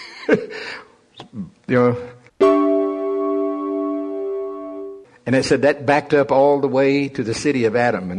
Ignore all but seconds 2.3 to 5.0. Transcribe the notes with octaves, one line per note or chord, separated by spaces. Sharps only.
D4 G4 E5 C#6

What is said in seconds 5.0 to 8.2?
and it said that backed up all the way to the city of Adam, and